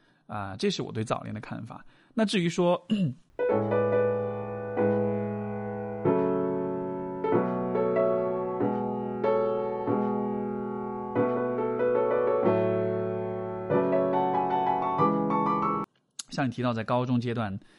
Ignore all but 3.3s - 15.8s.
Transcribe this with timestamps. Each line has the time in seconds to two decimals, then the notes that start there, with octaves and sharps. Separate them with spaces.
3.39 B4
3.49 A2 G#3 A4 C#5
3.71 B4 D5
3.92 B4 D5
4.77 A2 G#3 B4
6.05 C#3 F#3 A3 A4
7.24 A4
7.32 B2 F#3 A3 B4
7.75 A4 C#5
7.96 C#5 E5
8.60 B2 G#3
9.24 A4 C#5
9.87 B2 G#3
11.15 B2 A3 B4
11.36 B4
11.58 A4
11.79 B4
11.95 A4 C#5
12.10 B4 D5
12.27 A4 C#5
12.43 A2 F#3 A3
13.70 C#3 F#3 A3 B4 D5
13.92 C#5 E5
14.13 F#5 A5
14.34 G#5 B5
14.50 F#5 A5
14.66 G#5 B5
14.82 A5 C#6
14.98 C#3 E3 G#3 B5 D6
15.30 A5 C#6
15.46 B5 D6
15.62 C#6 E6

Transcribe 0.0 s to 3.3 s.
啊，这是我对早恋的看法。那至于说，